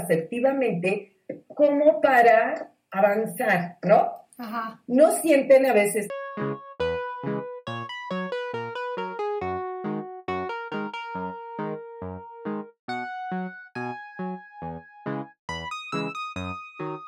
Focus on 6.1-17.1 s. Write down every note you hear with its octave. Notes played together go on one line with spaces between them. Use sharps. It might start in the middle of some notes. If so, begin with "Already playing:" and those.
Already playing: C#5
C#3 E3 G#3
E2 B4
C#3 E3 G#3
A#2 C#5
B5
F#3 C#5
B4
A#2 A#4
B4
F#3 A#4
G#4
F#2 F#4
D#3 G#3
F#2 F#4
A#4
D#3 G#3 A#4
A#4
F#2
D#3 G#3
F#2
D#3 G#3
B2 F#5
F#3
B2 G#5
F#3
E2
C#3 E3 G#3
E2 B5
D#6
C#3 E3 G#3 E6
D#6
F#2 D#6
D#3 F#3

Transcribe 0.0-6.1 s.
asertivamente como para avanzar, ¿no? Ajá. No sienten a veces